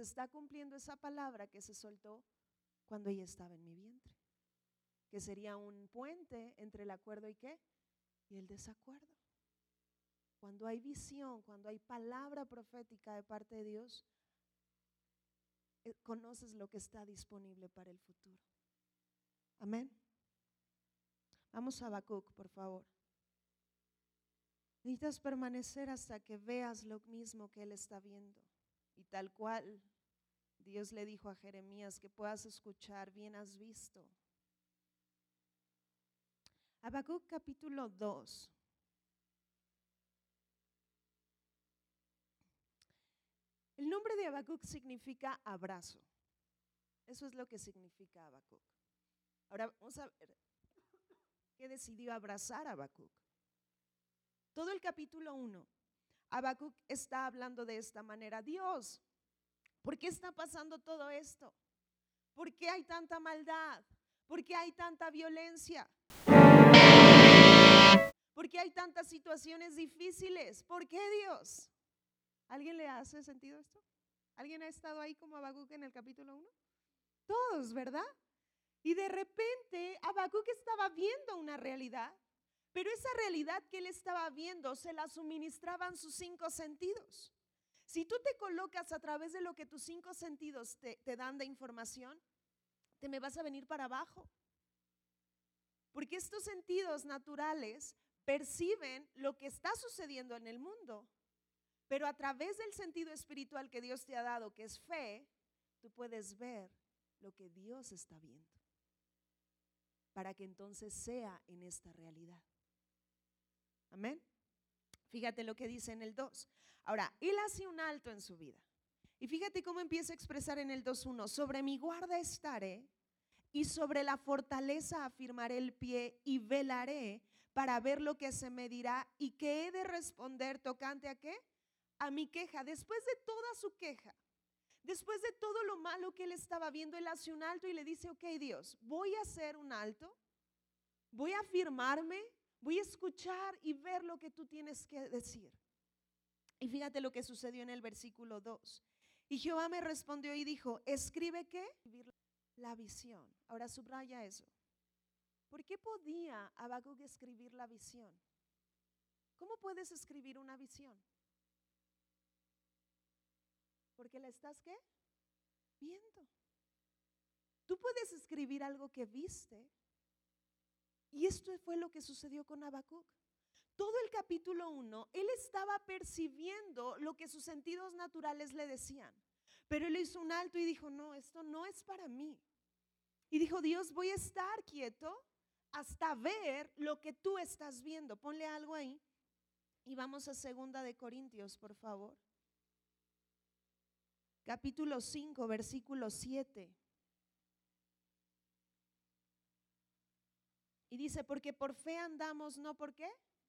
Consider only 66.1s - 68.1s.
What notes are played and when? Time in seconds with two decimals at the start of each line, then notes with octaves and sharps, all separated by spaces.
66.29 G1 D3 E3 A3 A#3 C#4
66.75 A1 G3 A#4 C#5 E5